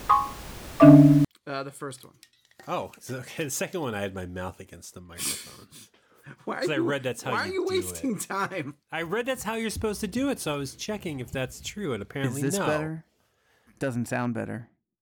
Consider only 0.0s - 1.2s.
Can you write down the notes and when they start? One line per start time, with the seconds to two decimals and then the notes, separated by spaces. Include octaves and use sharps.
0.09 G#5 C6 C#6 D#6
0.80 D3 C#4 D4 D#5 E5 D6